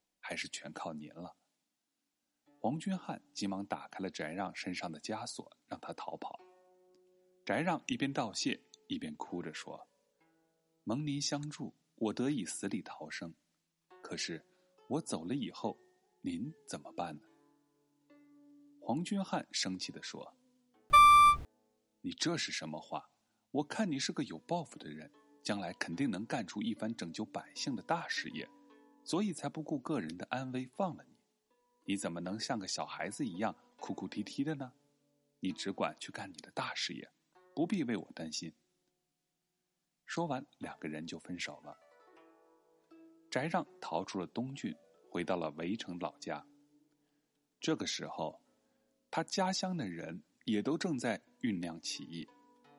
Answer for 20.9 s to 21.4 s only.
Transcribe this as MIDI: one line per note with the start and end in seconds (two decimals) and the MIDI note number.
20.94 21.31 86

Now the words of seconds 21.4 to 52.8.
：“你这是什么话？”我看你是个有抱负的人，将来肯定能干出一番拯救百姓的大事业，所以才不顾个人的安危放了你。你怎么能像个小孩子一样哭哭啼啼的呢？你只管去干你的大事业，不必为我担心。说完，两个人就分手了。翟让逃出了东郡，回到了围城老家。这个时候，他家乡的人也都正在酝酿起义。